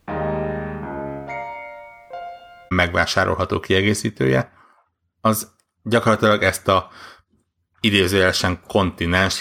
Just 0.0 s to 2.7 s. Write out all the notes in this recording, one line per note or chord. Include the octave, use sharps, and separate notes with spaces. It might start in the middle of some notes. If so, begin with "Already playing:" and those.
D#2 G3 G#3 D#5 F5 A#5
C#2 D#5
D5 F5 A#5 C7 C#7
C5 F5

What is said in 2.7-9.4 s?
megvásárolható kiegészítője, az gyakorlatilag ezt a idézőjelesen kontinens,